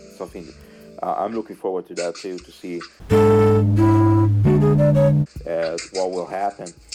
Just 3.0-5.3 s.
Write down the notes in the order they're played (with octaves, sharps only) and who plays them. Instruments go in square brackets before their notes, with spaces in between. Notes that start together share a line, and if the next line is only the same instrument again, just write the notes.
[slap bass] G#2 G#3 D4 [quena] A4
[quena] E4
[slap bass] D3 G#3 B3 D4 [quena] F#4
[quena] G#4
D5
C#5